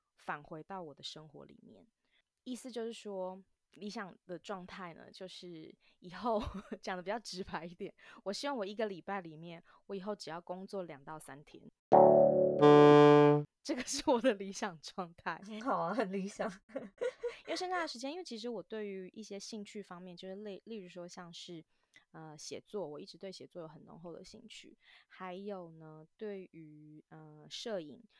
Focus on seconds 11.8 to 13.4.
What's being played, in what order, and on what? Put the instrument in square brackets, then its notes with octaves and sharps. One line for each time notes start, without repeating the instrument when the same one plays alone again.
[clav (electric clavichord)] D2 A2 F#3
[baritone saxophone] D3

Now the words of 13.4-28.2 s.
这个是我的理想状态。很好啊，很理想。因为剩下的时间，因为其实我对于一些兴趣方面，就是例例如说像是呃写作，我一直对写作有很浓厚的兴趣。还有呢，对于呃摄影，